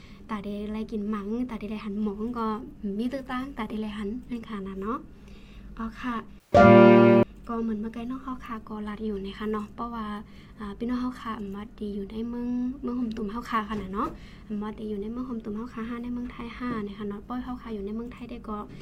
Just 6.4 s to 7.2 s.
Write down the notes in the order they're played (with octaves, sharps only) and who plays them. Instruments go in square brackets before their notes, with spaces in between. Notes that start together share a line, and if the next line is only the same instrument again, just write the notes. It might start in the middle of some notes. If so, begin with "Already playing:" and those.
[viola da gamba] A#2 G3 [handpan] D5 F5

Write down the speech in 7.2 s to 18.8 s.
ก็เหมือนเมื่อกี้น้องเขาคาก็รัดอยู่นะคะเนาะเพราะว่าพี่น้องเขาคามาดีอยู่ในเมืองเมืองห่มตุ่มเขาคาขนาดเนาะมาดีอยู่ในเมืองห่มตุ่มเขาคาห้าในเมืองไทยห้านะคะเนาะป้อยเขาคาอยู่ในเมืองไทยได้ก็